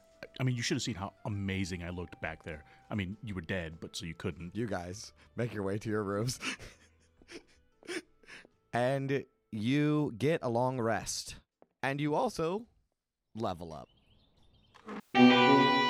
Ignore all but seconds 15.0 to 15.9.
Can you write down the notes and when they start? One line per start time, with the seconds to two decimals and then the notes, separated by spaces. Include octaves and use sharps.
15.15 B2 G4
15.31 B4
15.46 C#3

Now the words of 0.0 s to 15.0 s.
I mean, you should have seen how amazing I looked back there. I mean, you were dead, but so you couldn't. You guys make your way to your rooms. and you get a long rest. And you also level up.